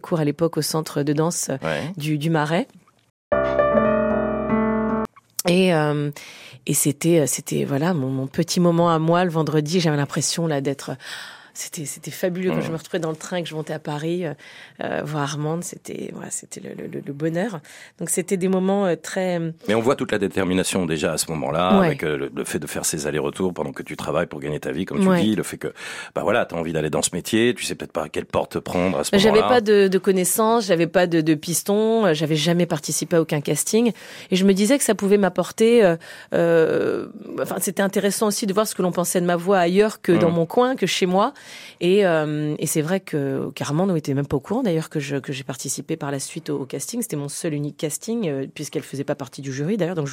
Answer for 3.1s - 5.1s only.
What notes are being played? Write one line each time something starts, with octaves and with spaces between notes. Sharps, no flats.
C2 D5
D5
A3 D5
D#5
C2
A3
A3